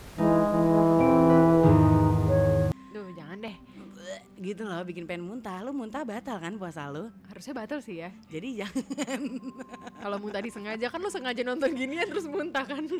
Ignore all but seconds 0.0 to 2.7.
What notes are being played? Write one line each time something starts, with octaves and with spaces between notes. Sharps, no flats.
E3 G#3 D#4
E3 D#5
E1 C4 D7
B4
E2 G#2 D#3 D#4
C#5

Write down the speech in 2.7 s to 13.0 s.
Duh, jangan deh. gitu loh bikin pengen muntah. Lu muntah batal kan puasa lu? Harusnya batal sih ya. Jadi jangan. Kalau muntah disengaja kan lo sengaja nonton ginian terus muntah kan.